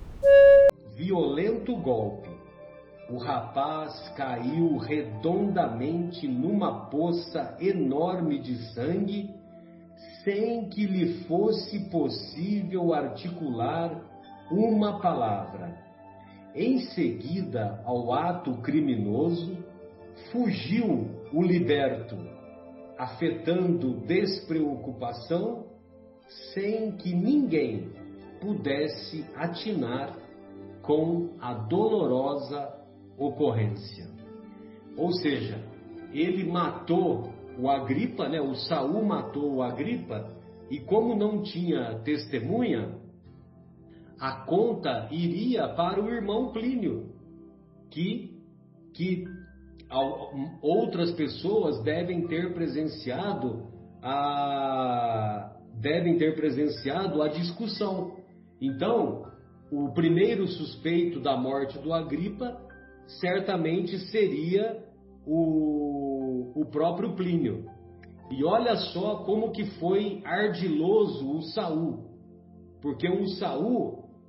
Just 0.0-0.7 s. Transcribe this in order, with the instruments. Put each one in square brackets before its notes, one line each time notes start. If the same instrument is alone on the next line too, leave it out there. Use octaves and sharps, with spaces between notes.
[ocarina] C#5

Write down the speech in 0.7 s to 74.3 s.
violento golpe o rapaz caiu redondamente numa poça enorme de sangue, sem que lhe fosse possível articular uma palavra. Em seguida ao ato criminoso, fugiu o liberto, afetando despreocupação, sem que ninguém pudesse atinar com a dolorosa ocorrência. Ou seja, ele matou o Agripa, né? O Saul matou o Agripa e como não tinha testemunha, a conta iria para o irmão Plínio, que que outras pessoas devem ter presenciado a devem ter presenciado a discussão. Então, o primeiro suspeito da morte do Agripa certamente seria o, o próprio Plínio. E olha só como que foi ardiloso o Saul, porque o Saul